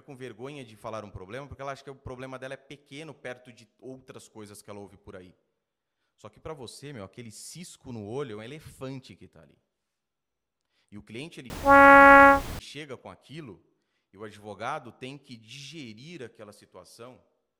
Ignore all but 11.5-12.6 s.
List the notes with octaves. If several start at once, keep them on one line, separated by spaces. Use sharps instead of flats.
C#4